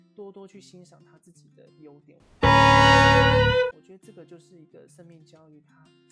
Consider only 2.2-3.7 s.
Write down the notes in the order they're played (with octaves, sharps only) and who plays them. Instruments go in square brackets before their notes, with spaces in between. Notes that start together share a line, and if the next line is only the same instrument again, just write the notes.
[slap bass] D1 [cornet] C#4 [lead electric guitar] B4 [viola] A#5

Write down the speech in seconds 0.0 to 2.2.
多多去欣赏他自己的优点。